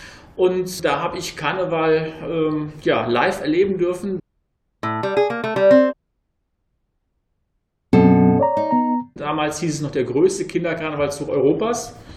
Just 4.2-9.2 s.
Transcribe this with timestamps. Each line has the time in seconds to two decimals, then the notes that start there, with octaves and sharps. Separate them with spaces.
4.83 A2
5.03 G3
5.17 G#4
5.30 A#3
5.44 A3
5.56 G3
5.71 C4
7.93 F#2 B2 F#3 C4 A4
8.39 C#5 D5 A#5
8.57 D#4
8.71 B3 A#5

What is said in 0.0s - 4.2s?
Und da habe ich Karneval ähm, ja, live erleben dürfen.